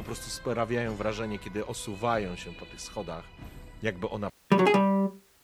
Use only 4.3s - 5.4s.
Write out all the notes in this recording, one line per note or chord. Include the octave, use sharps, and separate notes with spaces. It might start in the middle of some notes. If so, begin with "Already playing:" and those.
G3
F#3
G#4
G3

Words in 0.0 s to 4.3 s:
prostu sprawiają wrażenie, kiedy osuwają się po tych schodach, jakby ona